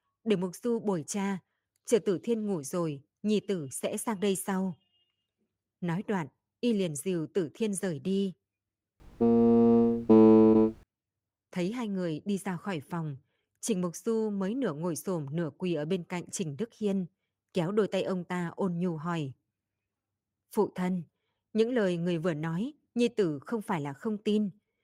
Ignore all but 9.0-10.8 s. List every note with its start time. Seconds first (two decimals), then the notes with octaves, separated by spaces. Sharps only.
9.21 A#2
10.09 A2
10.54 A2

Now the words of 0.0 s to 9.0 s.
để Mục Du bồi cha, chờ Tử Thiên ngủ rồi, nhì tử sẽ sang đây sau. Nói đoạn, y liền dìu Tử Thiên rời đi.